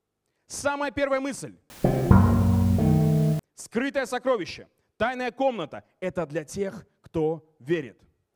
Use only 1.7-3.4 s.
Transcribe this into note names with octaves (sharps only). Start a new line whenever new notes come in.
C3 F3
A#1 F#2 F#3 A#3
D#3 A3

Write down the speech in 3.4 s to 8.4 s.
Скрытое сокровище, тайная комната– это для тех, кто верит.